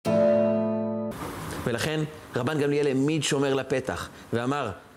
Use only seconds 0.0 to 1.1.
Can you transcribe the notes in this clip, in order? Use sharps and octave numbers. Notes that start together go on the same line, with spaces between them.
A2 F3 G3 A3 B3 E4 A4